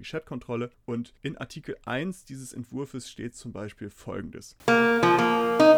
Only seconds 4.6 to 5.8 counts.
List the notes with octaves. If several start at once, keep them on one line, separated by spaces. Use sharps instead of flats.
A#3
F3
A#3
D#4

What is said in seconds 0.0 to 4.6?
Chatkontrolle. Und in Artikel 1 dieses Entwurfs steht zum Beispiel folgendes.